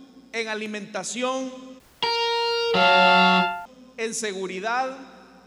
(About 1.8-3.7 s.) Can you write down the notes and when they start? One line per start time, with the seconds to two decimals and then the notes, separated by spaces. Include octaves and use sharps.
2.04 A#4
2.75 F#3 F5 A5